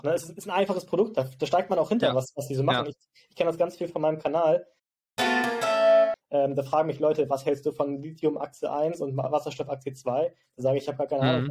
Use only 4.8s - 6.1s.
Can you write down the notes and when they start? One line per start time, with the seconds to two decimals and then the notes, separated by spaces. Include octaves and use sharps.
5.18 A3 B3 F4 F#4
5.44 A#3
5.61 A3 C#4 E5